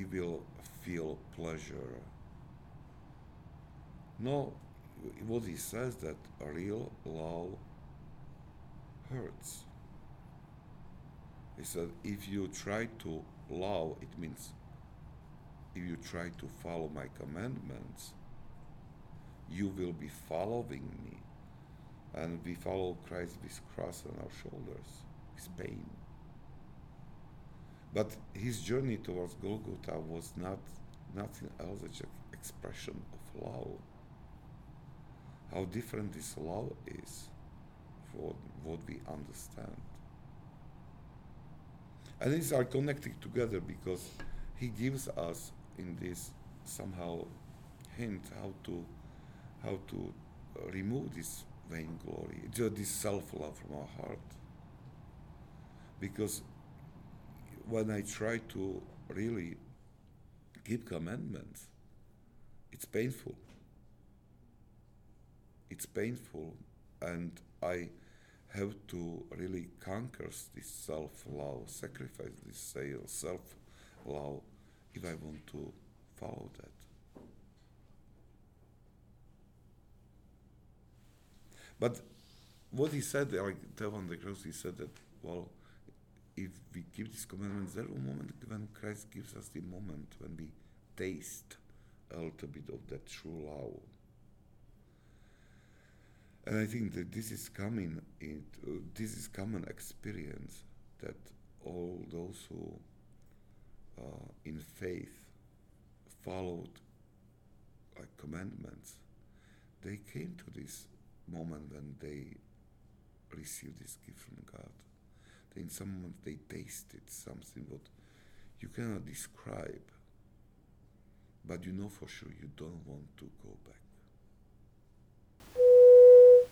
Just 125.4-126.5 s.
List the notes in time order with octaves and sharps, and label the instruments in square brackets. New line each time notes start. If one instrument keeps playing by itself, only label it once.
[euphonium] B4